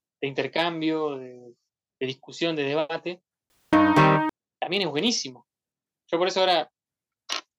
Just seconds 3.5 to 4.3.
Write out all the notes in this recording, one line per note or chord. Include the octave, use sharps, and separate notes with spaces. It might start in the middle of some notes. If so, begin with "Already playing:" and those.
G2 D#4
D#3 G3 C4